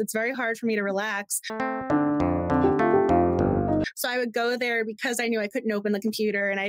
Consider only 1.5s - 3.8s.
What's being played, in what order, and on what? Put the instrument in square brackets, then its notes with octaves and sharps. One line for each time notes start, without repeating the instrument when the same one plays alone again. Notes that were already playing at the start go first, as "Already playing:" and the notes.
Already playing: [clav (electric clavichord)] A3
C4
[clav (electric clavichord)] D3 [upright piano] D4
[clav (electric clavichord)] F2
[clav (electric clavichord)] D3 [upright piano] C4
[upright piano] G4
[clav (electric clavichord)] A3 [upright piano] F4
[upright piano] G4
[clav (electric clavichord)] F2 [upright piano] F4
[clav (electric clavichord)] G1
[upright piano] D#4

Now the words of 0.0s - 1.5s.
It's very hard for me to relax.